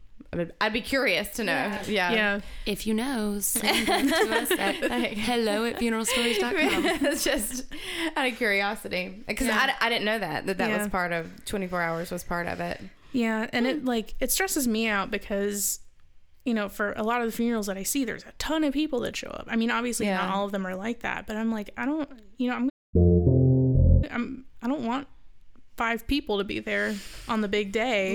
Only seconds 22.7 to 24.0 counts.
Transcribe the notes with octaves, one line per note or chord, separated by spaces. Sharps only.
F2
C3
E1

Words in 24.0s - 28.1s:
I'm, I don't want five people to be there on the big day.